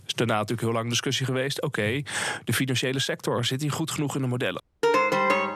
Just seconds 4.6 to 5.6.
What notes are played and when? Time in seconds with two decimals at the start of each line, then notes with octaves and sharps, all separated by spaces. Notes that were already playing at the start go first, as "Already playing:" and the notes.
4.83 A#4
4.94 G#2 C5
5.12 G3 C5
5.30 G#2 C#5